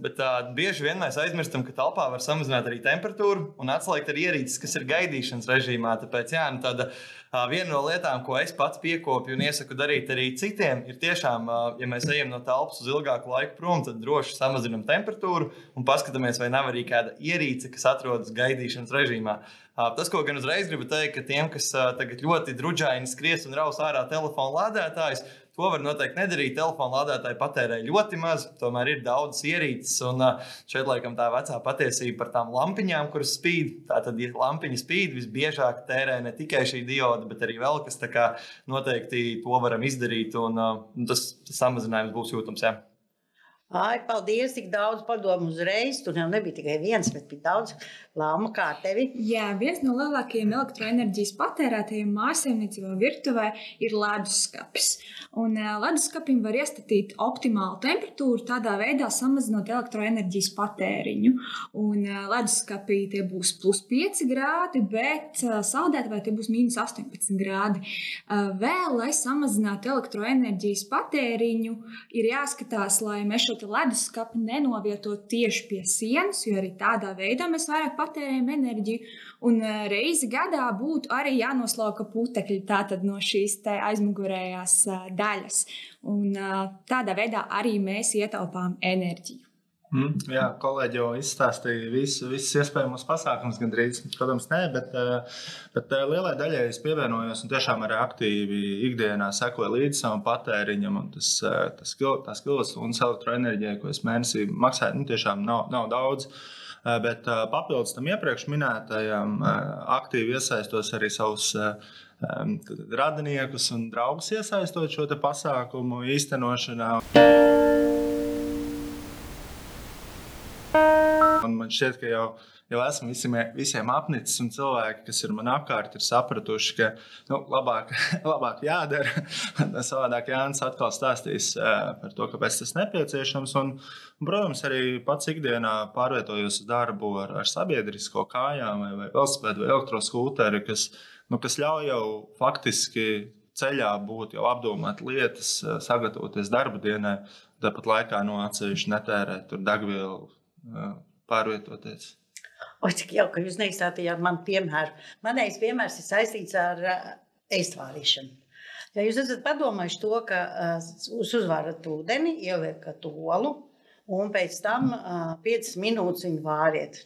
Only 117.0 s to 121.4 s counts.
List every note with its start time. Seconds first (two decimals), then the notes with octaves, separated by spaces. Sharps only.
117.16 A#3 D4
120.74 D#4
121.21 E6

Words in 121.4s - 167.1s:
Man šķiet, ka jau, jau esmu visiem, visiem apnicis, un cilvēki, kas ir man apkārt, ir sapratuši, ka nu, labāk, labāk jādara. Savādāk Jānis atkal stāstīs par to, kāpēc tas nepieciešams. Un, un, protams, arī pats ikdienā pārvietojos uz darbu ar, ar sabiedrisko kājām vai, vai velospēdu vai elektroskūteri, kas, nu, kas ļauj jau faktiski ceļā būt, jau apdomāt lietas, eh, sagatavoties darba dienai, tāpat laikā no atsevišķi netērēt degvielu, eh, pārvietoties. O, cik jauki, ka jūs neizstāstījāt man piemēru. Manējais piemērs ir saistīts ar eistvārīšanu. Ja jūs esat padomājuši to, ka jūs uzvarat ūdeni, ieliekat olu, un pēc tam uh, 5 minūtes viņu vāriet.